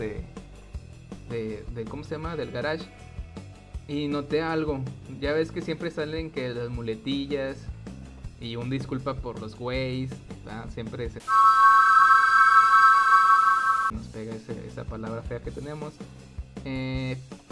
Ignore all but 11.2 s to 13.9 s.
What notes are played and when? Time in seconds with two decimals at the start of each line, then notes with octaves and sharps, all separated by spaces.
11.27 C#6 E6 G6